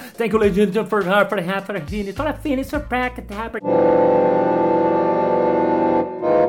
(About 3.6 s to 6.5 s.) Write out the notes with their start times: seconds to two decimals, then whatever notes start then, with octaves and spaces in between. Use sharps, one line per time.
3.63 E2 B2 E3 F3 G3 D4
6.21 G#2 D#3 E3 A#3 D#4 F4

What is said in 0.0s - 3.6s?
Thank you, ladies and for her, for her, for finish, for finish, for bracket, for